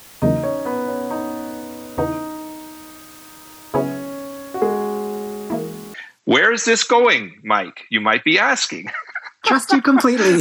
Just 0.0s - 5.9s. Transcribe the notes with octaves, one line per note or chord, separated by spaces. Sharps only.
E2 C#3 F#3 A#3 D#4 E4 D#5
C#4 C#5
B3 B4
C#4
D#4
E2 C#3 E3 B3 D#4
C#3 F#3 B3 C#4 E4 G#4 C#5
F#4
G#3 G#4
E3 A#3 E4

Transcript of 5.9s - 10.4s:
Where is this going, Mike? You might be asking. Trust you completely.